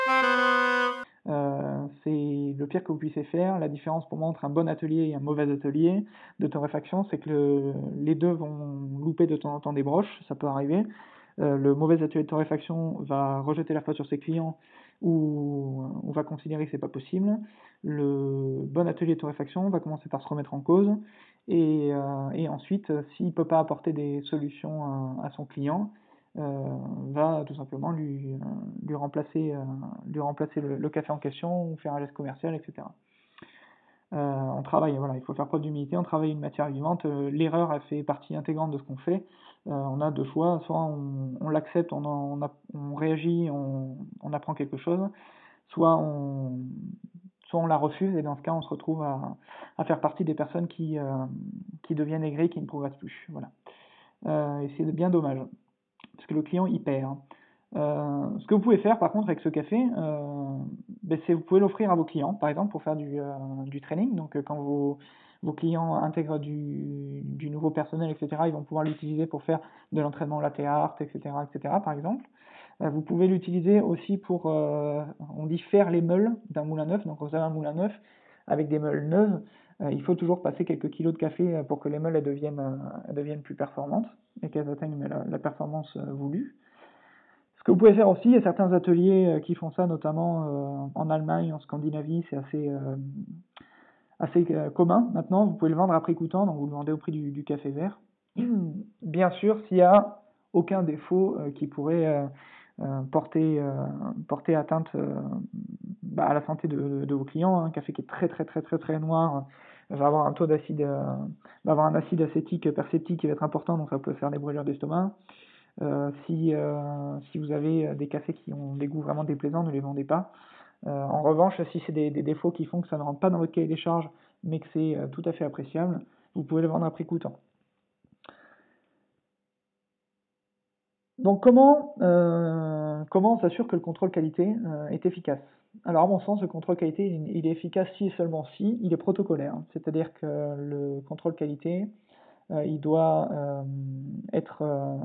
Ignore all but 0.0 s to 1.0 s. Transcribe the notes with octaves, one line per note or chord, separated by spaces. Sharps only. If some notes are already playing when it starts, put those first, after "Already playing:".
Already playing: C5
C4
B3
C5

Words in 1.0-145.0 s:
Euh, c'est le pire que vous puissiez faire. La différence pour moi entre un bon atelier et un mauvais atelier de torréfaction, c'est que les deux vont louper de temps en temps des broches, ça peut arriver. le mauvais atelier de torréfaction va rejeter la faute sur ses clients ou on va considérer que c'est pas possible. Le bon atelier de torréfaction va commencer par se remettre en cause et, euh, ensuite, s'il peut pas apporter des solutions à, son client, euh, va tout simplement lui, euh, lui remplacer, lui remplacer le, café en question ou faire un geste commercial, etc. on travaille, voilà, il faut faire preuve d'humilité, on travaille une matière vivante, l'erreur elle fait partie intégrante de ce qu'on fait, on a deux choix, soit on, l'accepte, on, on, réagit, on, on apprend quelque chose, soit on, soit on la refuse et dans ce cas on se retrouve à, à faire partie des personnes qui, euh, qui deviennent aigries, qui ne progressent plus. Voilà. Euh, et c'est bien dommage, parce que le client y perd. Euh, ce que vous pouvez faire par contre avec ce café, ben, c'est vous pouvez l'offrir à vos clients, par exemple pour faire du, du training. Donc quand vos, vos clients intègrent du, du nouveau personnel, etc., ils vont pouvoir l'utiliser pour faire de l'entraînement latte art, etc., etc., par exemple. Euh, vous pouvez l'utiliser aussi pour, euh, on dit faire les meules d'un moulin neuf. Donc, vous avez un moulin neuf avec des meules neuves. Euh, il faut toujours passer quelques kilos de café pour que les meules deviennent, deviennent plus performantes et qu'elles atteignent la, performance voulue. Ce que vous pouvez faire aussi, il y a certains ateliers qui font ça, notamment en Allemagne, en Scandinavie, c'est assez, assez commun maintenant. Vous pouvez le vendre à prix coûtant, donc vous le vendez au prix du, du café vert. Bien sûr, s'il n'y a aucun défaut qui pourrait euh, porter, euh, porter atteinte euh, bah, à la santé de, vos clients. Un café qui est très très très très très noir va avoir un taux d'acide, va avoir un acide acétique perceptique qui va être important, donc ça peut faire des brûlures d'estomac. Euh, si, euh, vous avez des cafés qui ont des goûts vraiment déplaisants, ne les vendez pas. Euh, en revanche, si c'est des, des, défauts qui font que ça ne rentre pas dans votre cahier des charges, mais que c'est tout à fait appréciable, vous pouvez les vendre à prix coûtant. Donc comment, euh, comment on s'assure que le contrôle qualité euh, est efficace? Alors à mon sens, le contrôle qualité, il, est efficace si et seulement si il est protocolaire. C'est-à-dire que le contrôle qualité il doit être